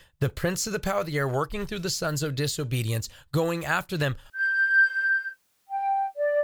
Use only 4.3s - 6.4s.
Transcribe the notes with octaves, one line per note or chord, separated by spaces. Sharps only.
G6
G5
D5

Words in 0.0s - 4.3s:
the prince of the power of the air working through the sons of disobedience, going after them,